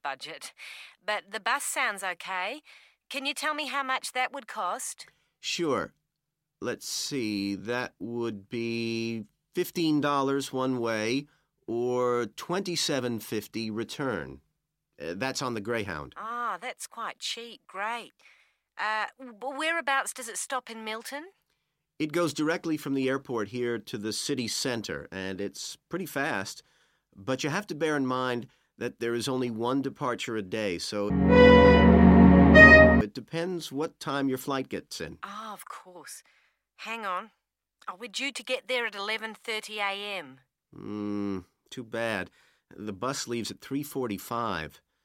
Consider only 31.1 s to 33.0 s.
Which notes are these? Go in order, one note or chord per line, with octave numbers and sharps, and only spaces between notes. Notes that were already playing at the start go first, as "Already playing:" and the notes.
Already playing: D#2 C#3 F#3 A#3
B4
D#5